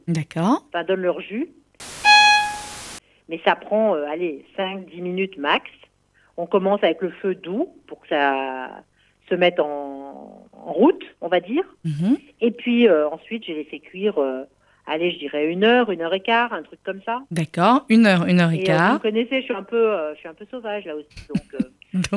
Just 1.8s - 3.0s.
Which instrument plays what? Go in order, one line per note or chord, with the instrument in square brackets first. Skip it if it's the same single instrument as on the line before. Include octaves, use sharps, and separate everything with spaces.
[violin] G#5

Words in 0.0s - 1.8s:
D'accord. enfin donnent leur jus,